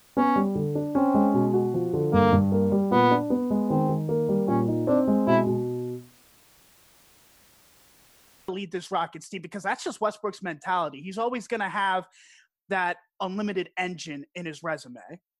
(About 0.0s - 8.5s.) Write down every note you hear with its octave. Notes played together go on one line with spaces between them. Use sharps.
B3 C#4
G3
D3
D4
C4 C#4
G#3
B2
F#4
F3
D3
G2 A#3
G2
A#3
G3
A#2 B3
D4
B3
G#3
D#3 C4
D#3
A#3
G3
A#2 C#4
D#4
C4 D4
G#3
B2 E4
B2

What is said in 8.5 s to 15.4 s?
lead this Rockets team because that's just Westbrook's mentality. He's always going to have that unlimited engine in his resume.